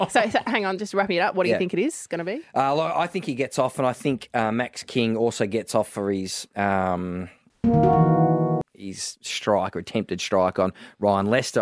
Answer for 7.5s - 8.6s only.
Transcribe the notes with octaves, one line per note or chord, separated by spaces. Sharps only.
A#3
D#3
F#4
E3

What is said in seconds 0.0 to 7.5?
So, so hang on, just wrapping it up. What do you Yeah. think it is going to be? uh, like, I think he gets off, and I think uh, Max King also gets off for his um,